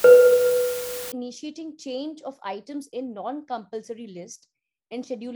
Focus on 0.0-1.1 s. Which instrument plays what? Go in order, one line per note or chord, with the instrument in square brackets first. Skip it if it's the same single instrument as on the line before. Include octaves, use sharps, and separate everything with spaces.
[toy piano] B4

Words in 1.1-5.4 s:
initiating change of items in non compulsory list in schedule